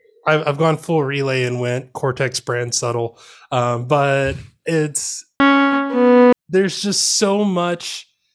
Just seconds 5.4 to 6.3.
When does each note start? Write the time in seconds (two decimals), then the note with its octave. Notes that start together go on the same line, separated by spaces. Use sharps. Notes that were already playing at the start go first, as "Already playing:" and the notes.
Already playing: C#4
5.92 B3